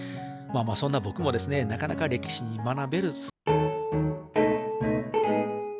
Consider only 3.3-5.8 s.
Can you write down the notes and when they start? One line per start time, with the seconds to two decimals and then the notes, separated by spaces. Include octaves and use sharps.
3.47 D#2 D#3 F#3 A4
3.92 D#2 D#3 F#3
4.36 C#2 B2 A3 D#4 A4
4.80 C#2 B2 A3 D#4
5.14 A4
5.23 A2 G#3 B3 D#4 G#4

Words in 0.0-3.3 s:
まあまあそんな僕もですね、なかなか歴史に学べる